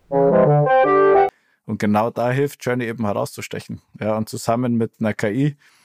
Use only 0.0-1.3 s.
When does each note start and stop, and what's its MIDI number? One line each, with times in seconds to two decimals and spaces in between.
0.10 0.29 49
0.10 0.29 52
0.30 0.43 48
0.30 0.43 52
0.30 0.43 53
0.30 0.43 56
0.45 0.60 50
0.65 0.81 72
0.65 0.81 79
0.84 1.11 50
0.84 1.11 67
1.14 1.23 40
1.14 1.23 67
1.14 1.23 76
1.14 1.23 78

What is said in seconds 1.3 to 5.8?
Und genau da hilft Journey eben herauszustechen. Ja, und zusammen mit einer KI